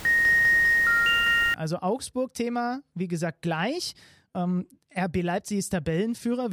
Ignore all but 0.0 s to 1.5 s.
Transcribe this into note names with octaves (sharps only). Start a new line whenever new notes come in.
A#6
A#6
A#6
A#6
F6
F7
A#6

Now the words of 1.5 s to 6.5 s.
Also Augsburg-Thema, wie gesagt, gleich. Ähm, RB Leipzig ist Tabellenführer.